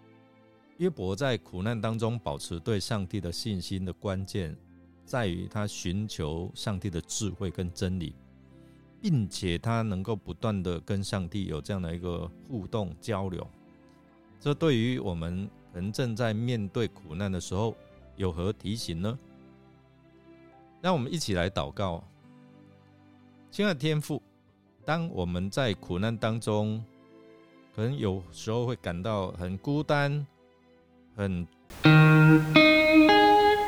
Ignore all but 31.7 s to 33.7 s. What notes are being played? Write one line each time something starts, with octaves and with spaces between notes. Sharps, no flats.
D#3
D#4
G#4